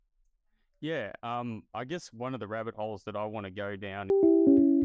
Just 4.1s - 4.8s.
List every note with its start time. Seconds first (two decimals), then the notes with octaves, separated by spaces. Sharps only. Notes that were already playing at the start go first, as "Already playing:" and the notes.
Already playing: G4
4.23 E4
4.47 C#4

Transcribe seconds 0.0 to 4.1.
Yeah, um, I guess one of the rabbit holes that I want to go down